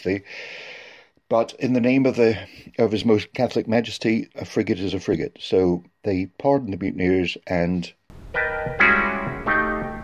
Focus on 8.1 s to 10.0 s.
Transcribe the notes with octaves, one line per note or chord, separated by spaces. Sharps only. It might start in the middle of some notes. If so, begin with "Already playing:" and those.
A#4 B4 D#5 G5 A5
G3 G#3 C#4 E4 F#4 G#4
A3 D#4 G4 F5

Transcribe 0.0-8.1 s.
They, but in the name of the of His Most Catholic Majesty, a frigate is a frigate. So they pardoned the mutineers and